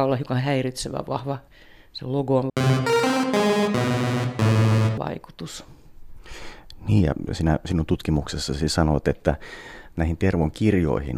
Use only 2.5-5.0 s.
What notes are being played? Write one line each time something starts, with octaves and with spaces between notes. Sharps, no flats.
C3
A#4
C4
G#3
B2
A2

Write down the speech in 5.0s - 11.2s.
vaikutus. Niin ja sinä, sinun tutkimuksessasi sanoit, että näihin Tervon kirjoihin